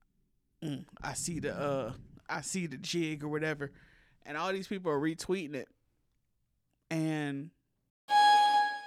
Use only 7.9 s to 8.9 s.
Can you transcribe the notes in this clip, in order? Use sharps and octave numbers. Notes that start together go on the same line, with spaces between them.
G#5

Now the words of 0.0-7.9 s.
Mm, I see the uh, I see the jig or whatever, and all these people are retweeting it, and